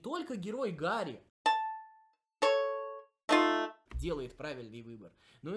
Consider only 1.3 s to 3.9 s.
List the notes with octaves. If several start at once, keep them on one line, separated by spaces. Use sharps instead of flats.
A5
A4 C#5
A3 D#4 F4